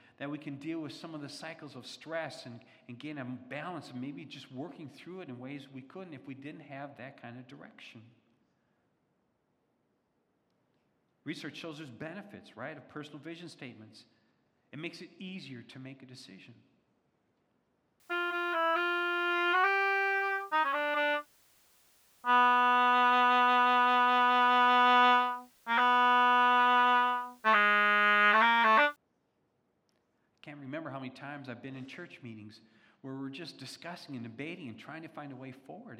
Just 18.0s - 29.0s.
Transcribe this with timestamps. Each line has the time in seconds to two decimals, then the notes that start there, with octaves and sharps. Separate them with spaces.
18.10 F4
18.32 F4
18.53 E4
18.76 F4
19.53 F#4
19.64 G4
20.52 D#4
20.64 C#4
20.73 D4
20.95 D4
22.27 B3
25.68 A#3
25.78 B3
27.45 A3
27.54 G#3
28.33 A3
28.41 A#3
28.63 A3
28.78 D4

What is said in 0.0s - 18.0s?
that we can deal with some of the cycles of stress and, and gain a balance and maybe just working through it in ways we couldn't if we didn't have that kind of direction. Research shows there's benefits, right, of personal vision statements. It makes it easier to make a decision.